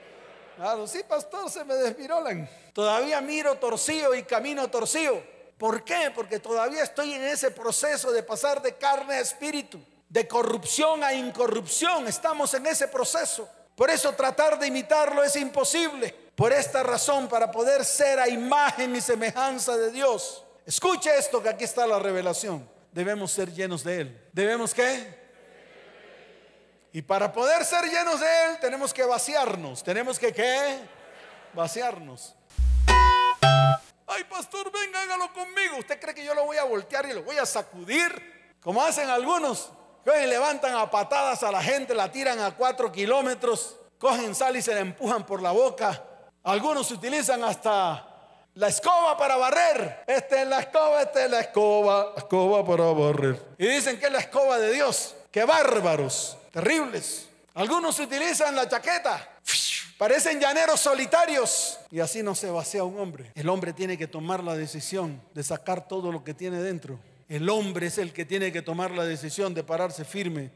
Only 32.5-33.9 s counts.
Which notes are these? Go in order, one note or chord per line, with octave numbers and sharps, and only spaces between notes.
B1
F#4 B4 B5
C#3 E5 G5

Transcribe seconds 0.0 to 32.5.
Claro, sí, pastor, se me desvirolan. Todavía miro torcido y camino torcido. ¿Por qué? Porque todavía estoy en ese proceso de pasar de carne a espíritu, de corrupción a incorrupción. Estamos en ese proceso. Por eso tratar de imitarlo es imposible. Por esta razón, para poder ser a imagen y semejanza de Dios. Escuche esto que aquí está la revelación. Debemos ser llenos de Él. ¿Debemos qué? Y para poder ser llenos de Él tenemos que vaciarnos. Tenemos que qué? Vaciarnos.